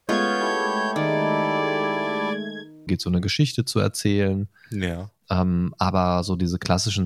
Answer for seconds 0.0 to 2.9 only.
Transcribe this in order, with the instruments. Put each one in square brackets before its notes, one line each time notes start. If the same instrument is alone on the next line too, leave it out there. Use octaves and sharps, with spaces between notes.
[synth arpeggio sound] G#3 A3 G#6 [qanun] B3 C#4 F4 [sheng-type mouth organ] C#5 G6
[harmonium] E4 G4 A4
[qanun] D#3 [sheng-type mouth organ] D5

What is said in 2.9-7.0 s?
geht, so eine Geschichte zu erzählen. Ja. Ähm, aber so diese klassischen